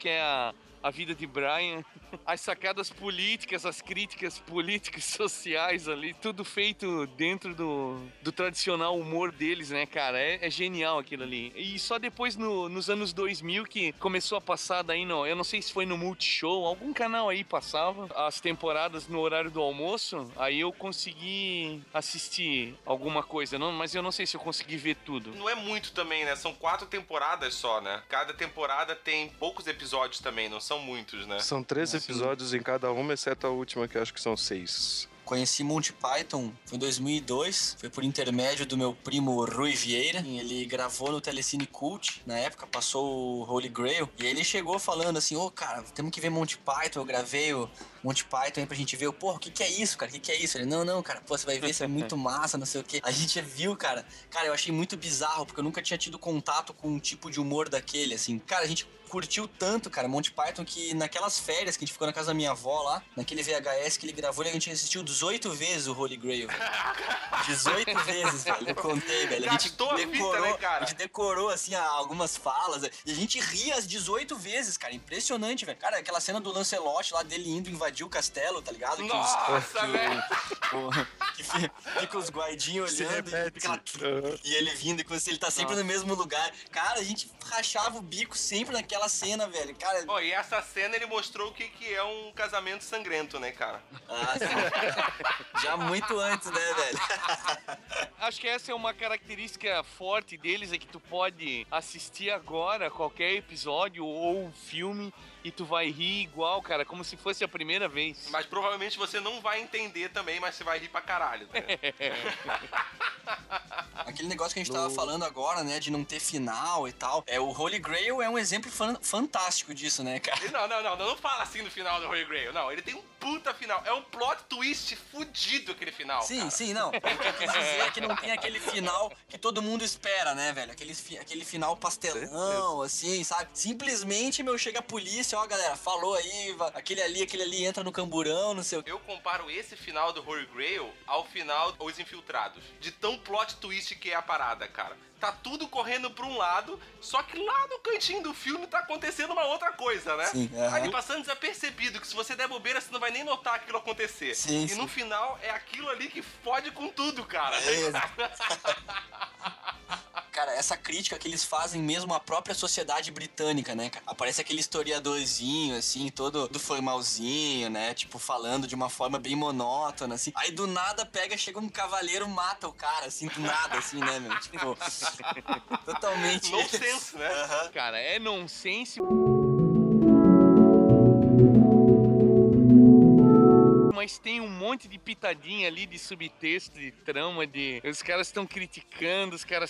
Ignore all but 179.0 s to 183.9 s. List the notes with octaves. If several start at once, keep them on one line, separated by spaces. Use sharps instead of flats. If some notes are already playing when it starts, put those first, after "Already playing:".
Already playing: F#4
A3
C#3
C#3
E3
A3
A3
E4
A3 C#4
F#3
F#3
A3
A3
B2
B2
B2
B2 B3
A3
A3
B2
A3
A3
B2
B2
A3 B3
C#3
E3
C#3 A4
E4
A3 F#4
C#3
C#3